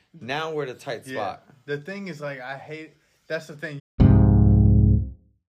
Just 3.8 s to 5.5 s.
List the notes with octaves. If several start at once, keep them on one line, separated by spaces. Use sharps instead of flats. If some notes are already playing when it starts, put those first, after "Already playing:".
C2 F2 G#2 C3